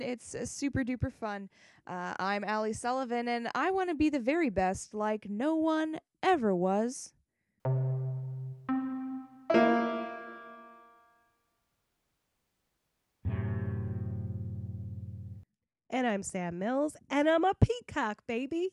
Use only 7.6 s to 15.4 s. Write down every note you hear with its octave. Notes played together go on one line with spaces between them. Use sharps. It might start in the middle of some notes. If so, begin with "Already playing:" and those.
C3
C4
A#3 E4
F#2 A2 C3